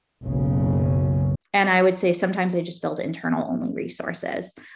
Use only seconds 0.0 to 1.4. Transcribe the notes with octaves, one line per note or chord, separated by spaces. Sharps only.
F#1 B1 C#3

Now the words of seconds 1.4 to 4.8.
and I would say sometimes I just build internal only resources.